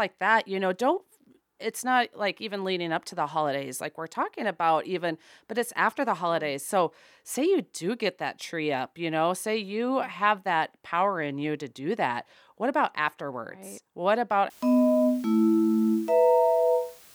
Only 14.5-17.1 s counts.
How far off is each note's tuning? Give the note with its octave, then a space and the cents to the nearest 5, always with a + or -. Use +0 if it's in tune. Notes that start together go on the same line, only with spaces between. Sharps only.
B3 +20 D#5 +0
A3 +0 E4 +0
B4 +0 E5 +0 A#5 -15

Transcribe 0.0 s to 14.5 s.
like that, you know, don't, it's not like even leading up to the holidays. Like we're talking about even, but it's after the holidays. So say you do get that tree up, you know, say you have that power in you to do that. What about afterwards? Right. What about